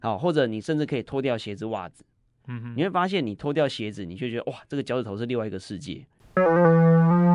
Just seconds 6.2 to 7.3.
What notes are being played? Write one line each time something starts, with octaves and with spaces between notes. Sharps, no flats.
F#3
E3
F3
E3
F3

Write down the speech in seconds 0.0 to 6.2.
好，或者你甚至可以脱掉鞋子、袜子。嗯哼，你会发现你脱掉鞋子，你就觉得哇，这个脚趾头是另外一个世界。